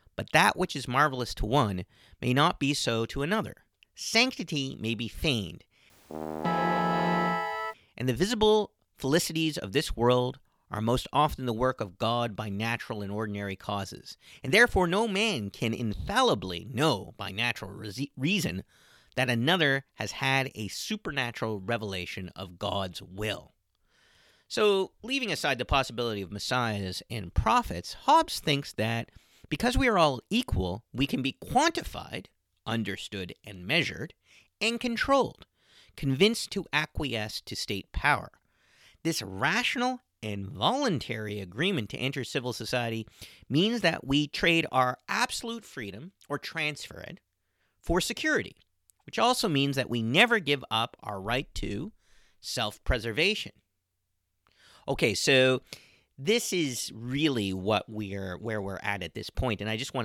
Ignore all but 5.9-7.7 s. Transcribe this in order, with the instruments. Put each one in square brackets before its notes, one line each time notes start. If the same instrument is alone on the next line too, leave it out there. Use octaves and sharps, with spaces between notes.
[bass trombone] D#2
[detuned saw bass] F3 [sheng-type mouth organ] A4 E5 B5 [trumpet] G#5